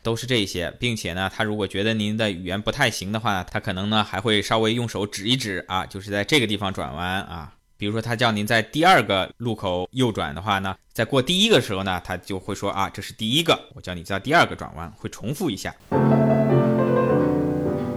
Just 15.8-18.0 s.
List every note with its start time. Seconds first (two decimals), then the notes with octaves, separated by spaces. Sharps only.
15.92 E2 C#3 F#3 A3 C4 A5
16.11 E5
16.30 E5
16.49 C3 F3 A3 D5
16.79 C5
16.87 B4
16.96 C5
17.07 F2 D3 F#3 B4
17.65 A#2 G3 B3